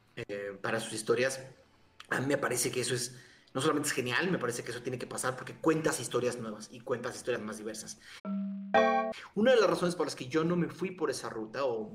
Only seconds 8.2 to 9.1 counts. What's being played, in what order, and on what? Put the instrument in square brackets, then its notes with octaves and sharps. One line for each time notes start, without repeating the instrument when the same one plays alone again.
[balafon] G3
[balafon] A#3 A4 C5 [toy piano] E5 [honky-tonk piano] G5 C#6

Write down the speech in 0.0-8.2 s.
eh, para sus historias. A mí me parece que eso es, no solamente es genial, me parece que eso tiene que pasar porque cuentas historias nuevas y cuentas historias más diversas.